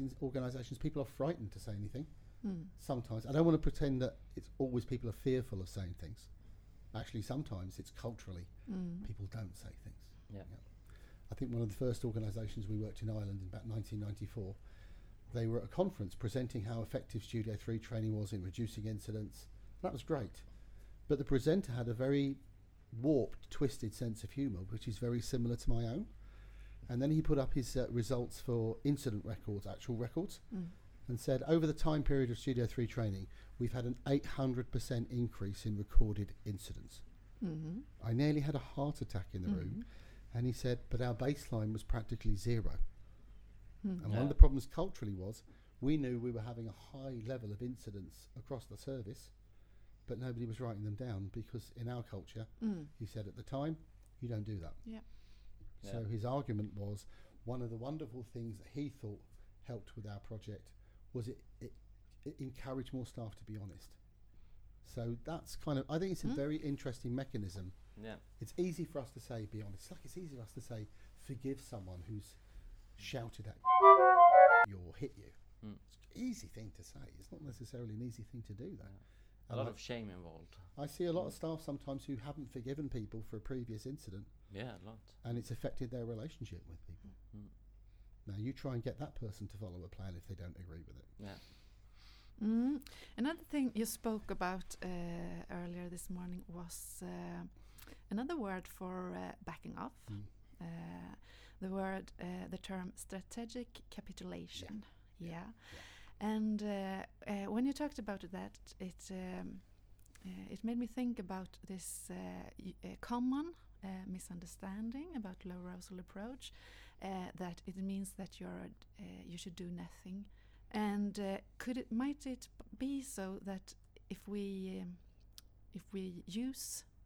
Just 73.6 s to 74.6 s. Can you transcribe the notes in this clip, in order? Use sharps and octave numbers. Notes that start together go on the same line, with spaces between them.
F#5 C6
G4 E5 B5 D6
F#4 C5
F5 C6
C#5 D5 E5 F#5
A#4 F5 A5 F6